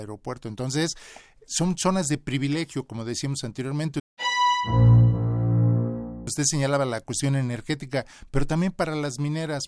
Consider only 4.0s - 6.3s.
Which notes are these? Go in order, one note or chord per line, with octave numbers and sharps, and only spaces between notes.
B5
A#1
A#1